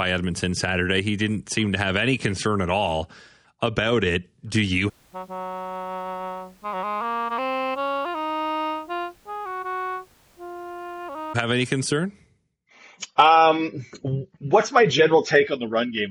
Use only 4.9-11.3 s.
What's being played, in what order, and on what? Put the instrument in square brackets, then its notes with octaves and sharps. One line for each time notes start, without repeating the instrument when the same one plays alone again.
[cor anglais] F#3
F#3
G#3
F#3
G#3
A#3
A#3
C4
C#4
F4
D#4
F4
G#4
F#4
F#4
F4
C#4
D#4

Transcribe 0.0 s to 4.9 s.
by Edmonton Saturday. He didn't seem to have any concern at all about it. Do you